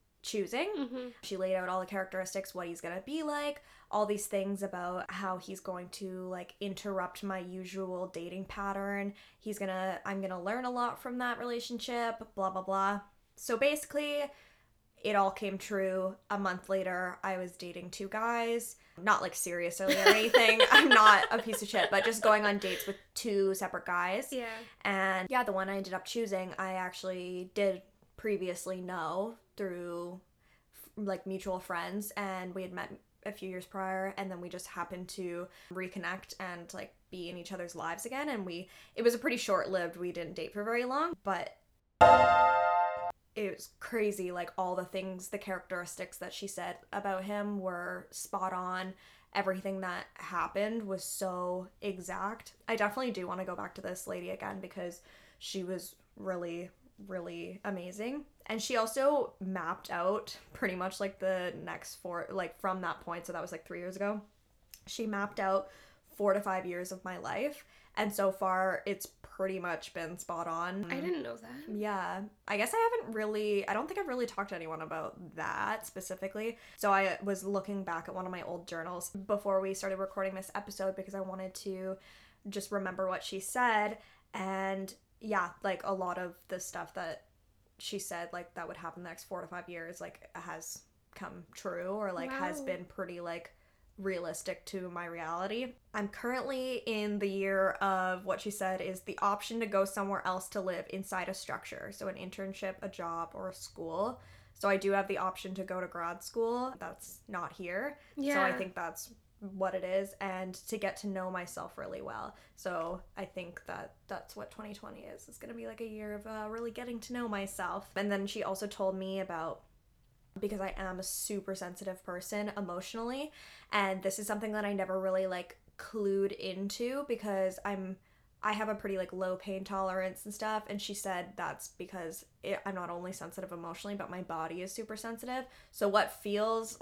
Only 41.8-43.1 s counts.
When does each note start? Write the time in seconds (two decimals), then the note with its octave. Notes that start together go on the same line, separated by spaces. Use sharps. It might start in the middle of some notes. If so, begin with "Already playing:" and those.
42.01 C5 D#5 F5 A5 D#6 F6